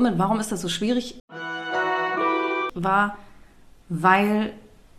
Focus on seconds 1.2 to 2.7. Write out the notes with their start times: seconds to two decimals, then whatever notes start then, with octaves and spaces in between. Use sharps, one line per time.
1.32 E3 F#5
1.73 F#4 D5 E5 A#5
2.17 E4 F#4 G4 A4 B4 B5 D6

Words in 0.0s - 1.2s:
mit, warum ist das so schwierig,